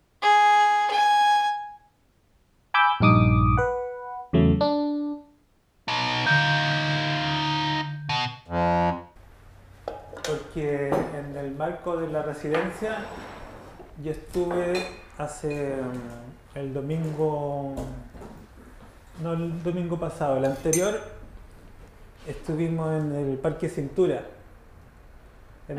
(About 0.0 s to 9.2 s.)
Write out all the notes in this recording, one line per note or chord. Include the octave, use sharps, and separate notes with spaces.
G#4
G#5
G#5 B5 D6 E6 G6
A#1 G2 D#4 D6 D#6
B4 F#5
E2 C#3 F#3 A3
D4
B2 D#4
D3 D#4 F4 G6
B2
F2